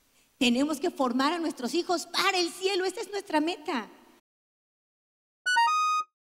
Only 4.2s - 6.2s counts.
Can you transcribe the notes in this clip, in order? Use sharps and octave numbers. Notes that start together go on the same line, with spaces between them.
F#6
A#5
D#6